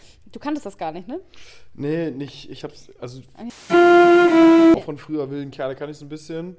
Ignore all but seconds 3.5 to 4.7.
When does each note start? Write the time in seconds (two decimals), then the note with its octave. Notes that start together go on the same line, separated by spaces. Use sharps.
3.71 F4
4.31 E4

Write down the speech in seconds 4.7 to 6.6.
auch von früher wilden Kerle kann ich so ein bisschen.